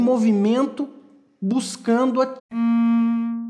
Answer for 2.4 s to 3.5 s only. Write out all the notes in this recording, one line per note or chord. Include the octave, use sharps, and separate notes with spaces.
A#3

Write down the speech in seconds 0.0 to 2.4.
movimento buscando